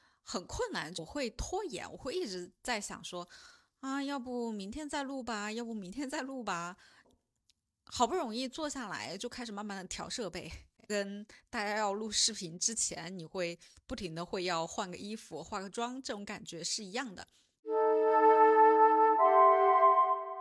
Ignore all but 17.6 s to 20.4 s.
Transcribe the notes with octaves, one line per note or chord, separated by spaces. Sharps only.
D#4 A4
G4 E5 F#5 C6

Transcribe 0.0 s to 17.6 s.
很困难，我会拖延，我会一直在想说，啊，要不明天再录吧，要不明天再录吧。好不容易坐下来，就开始慢慢的调设备，跟大家要录视频之前，你会不停的会要换个衣服、化个妆，这种感觉是一样的。